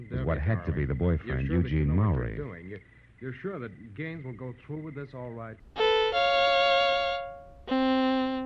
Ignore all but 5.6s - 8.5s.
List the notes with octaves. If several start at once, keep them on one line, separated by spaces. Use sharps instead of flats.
A4 B4
C#5 F5
C4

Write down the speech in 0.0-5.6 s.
was what had to be the boyfriend, You're sure that you Eugene know what Mowry. You're, doing? You're, you're sure that Gaines will go through with this all right?